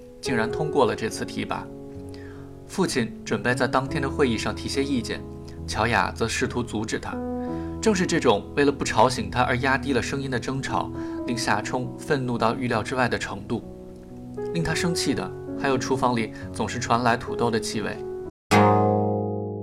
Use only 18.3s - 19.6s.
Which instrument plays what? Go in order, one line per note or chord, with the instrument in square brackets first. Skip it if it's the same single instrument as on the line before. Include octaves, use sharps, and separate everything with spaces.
[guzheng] G#2 F#3 G#3 A#3 F4 C5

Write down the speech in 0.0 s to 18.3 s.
竟然通过了这次提拔。父亲准备在当天的会议上提些意见，乔雅则试图阻止他。正是这种为了不吵醒他而压低了声音的争吵，令夏冲愤怒到预料之外的程度。令他生气的还有厨房里总是传来土豆的气味，